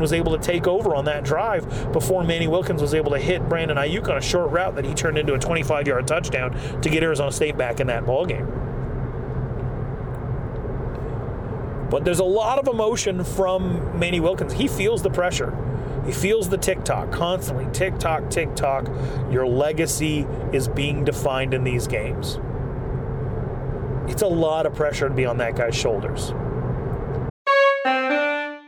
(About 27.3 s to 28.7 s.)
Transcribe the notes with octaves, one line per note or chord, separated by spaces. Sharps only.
C#5
C4
D4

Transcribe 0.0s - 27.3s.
was able to take over on that drive before Manny Wilkins was able to hit Brandon Aiyuk on a short route that he turned into a 25 yard touchdown to get Arizona State back in that ball game. But there's a lot of emotion from Manny Wilkins. He feels the pressure. He feels the tick tock constantly. Tick tock, tick tock. Your legacy is being defined in these games. It's a lot of pressure to be on that guy's shoulders.